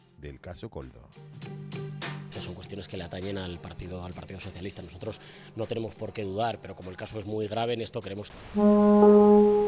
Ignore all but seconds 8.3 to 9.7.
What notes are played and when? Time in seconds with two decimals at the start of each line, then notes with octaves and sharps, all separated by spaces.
8.55 G#3
9.02 G#4